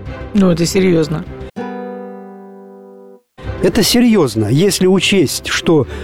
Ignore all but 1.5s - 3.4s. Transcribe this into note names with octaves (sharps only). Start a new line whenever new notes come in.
G3 B3 G#4 A#4 B4